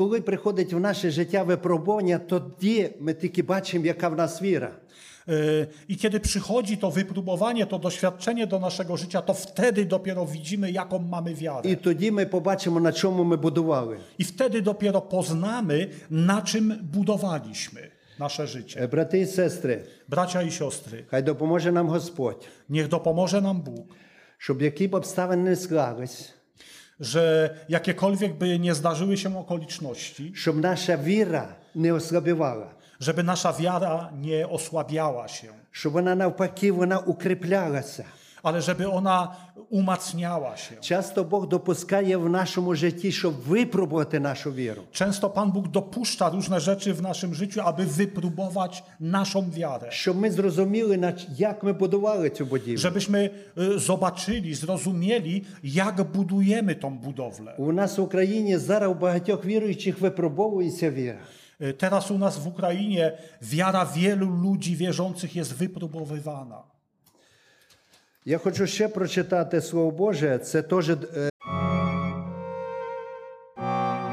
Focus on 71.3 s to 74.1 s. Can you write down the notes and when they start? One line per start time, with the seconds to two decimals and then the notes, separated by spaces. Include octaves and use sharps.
71.44 F#2 C#3 F3 E5 C#6 D6
72.29 A#4 C5
73.58 B2 F#3 G5 D6